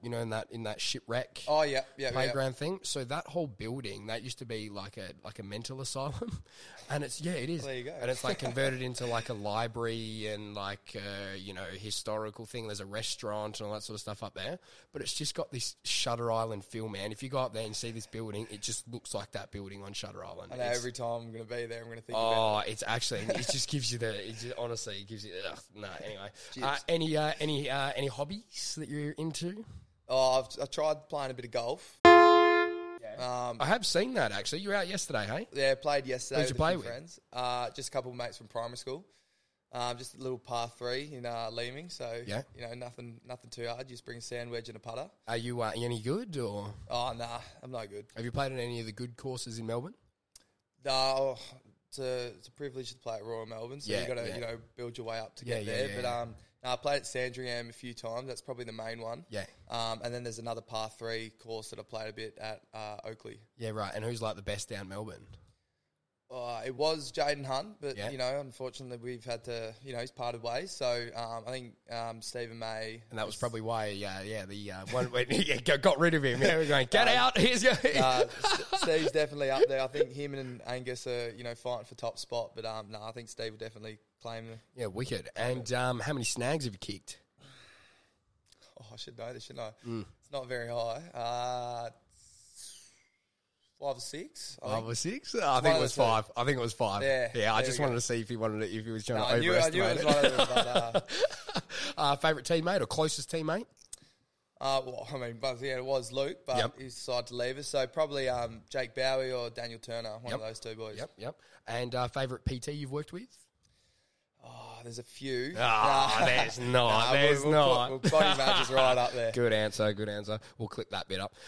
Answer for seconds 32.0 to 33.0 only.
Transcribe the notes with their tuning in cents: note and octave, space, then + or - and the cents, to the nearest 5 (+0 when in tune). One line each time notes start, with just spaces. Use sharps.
F4 -10 G#4 +35